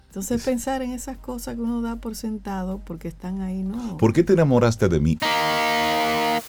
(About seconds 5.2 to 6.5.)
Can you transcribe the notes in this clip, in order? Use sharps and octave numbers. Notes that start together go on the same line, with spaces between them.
A#3 D#4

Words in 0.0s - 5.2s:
Entonces pensar en esas cosas que uno da por sentado porque están ahí, no. ¿Por qué te enamoraste de mí?